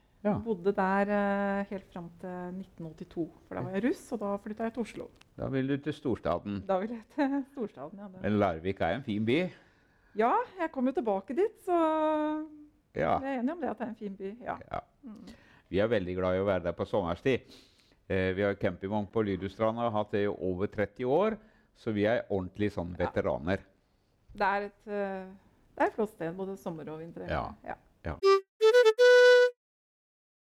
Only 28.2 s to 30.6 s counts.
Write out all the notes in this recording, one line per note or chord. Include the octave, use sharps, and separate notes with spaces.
G4
A4
B4
A4
B4